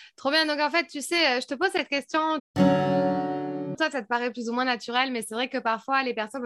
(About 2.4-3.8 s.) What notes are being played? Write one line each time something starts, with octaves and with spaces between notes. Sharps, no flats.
D3 F#3 C#4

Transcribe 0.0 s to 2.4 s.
Trop bien. Donc, en fait, tu sais, euh, je te pose cette question.